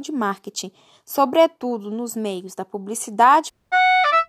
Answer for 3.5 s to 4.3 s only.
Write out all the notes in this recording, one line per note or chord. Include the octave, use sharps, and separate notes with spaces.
F#5
D5
E5